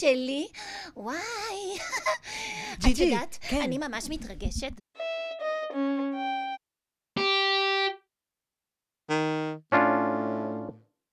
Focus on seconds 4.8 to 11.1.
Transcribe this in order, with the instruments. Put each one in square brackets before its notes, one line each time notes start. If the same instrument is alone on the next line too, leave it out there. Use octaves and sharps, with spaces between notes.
[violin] E5
D#5
C#4
G5
[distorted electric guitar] G4
[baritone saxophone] D#3
[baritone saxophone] A2 [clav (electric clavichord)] C#4 D4 F4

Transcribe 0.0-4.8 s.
שלי. וואי. את ג'יג'י, יודעת, כן. אני ממש מתרגשת.